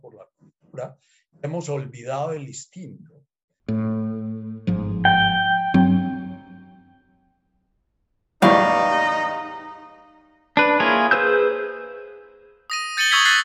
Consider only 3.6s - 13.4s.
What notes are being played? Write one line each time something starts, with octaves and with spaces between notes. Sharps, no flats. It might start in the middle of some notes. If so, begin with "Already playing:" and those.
A2
G1 G#2 F3
G5
G2 F#3 C4
A1 E2 G3 D#4 F5 C#6
D4 B4
A#3 E4 F4 G#4 C#5
G#4 B4 C5 E6 G6
D#6 A#6 D#7
G6 A6 C#7 D#7 F#7 G7
C#6 D#6 E6 G#6 B6 F#7
F#6 G#6 A6 B6 C7